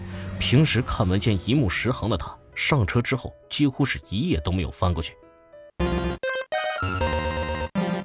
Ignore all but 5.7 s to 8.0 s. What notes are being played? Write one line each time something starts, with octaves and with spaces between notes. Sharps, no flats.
C2 F3 F4
C5 G6
D#5 F#5 G6
F#2 E6 F6
D#2 C5 A#5
F3 G3